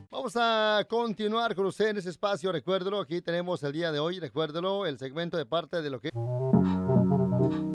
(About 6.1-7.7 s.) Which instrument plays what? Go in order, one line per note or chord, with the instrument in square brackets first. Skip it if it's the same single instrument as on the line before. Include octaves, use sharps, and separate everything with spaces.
[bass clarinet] A#2
B2
C3
[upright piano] F#2 [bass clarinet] C#3
[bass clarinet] C3
[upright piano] F#2 [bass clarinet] B2
[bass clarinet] C#3
C3
B2
[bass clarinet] C3 [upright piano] D#3